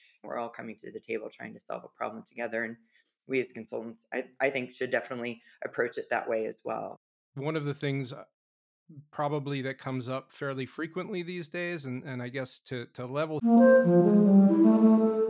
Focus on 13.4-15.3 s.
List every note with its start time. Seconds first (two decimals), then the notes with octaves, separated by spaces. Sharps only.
13.42 A#3
13.59 C5
13.84 F3
14.03 G#3
14.24 G3
14.49 E4
14.63 A3
14.79 A3
15.00 A4